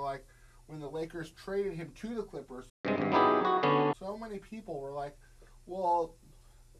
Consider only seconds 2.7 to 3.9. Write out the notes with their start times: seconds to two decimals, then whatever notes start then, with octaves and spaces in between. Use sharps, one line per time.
2.85 G2 C3 G#3
2.98 G#1 G2
3.12 F#3 B3 D#4 E4 G4 G#4
3.45 F#4
3.63 D3 B3 C#4 D4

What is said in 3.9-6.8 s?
so many people were like, well,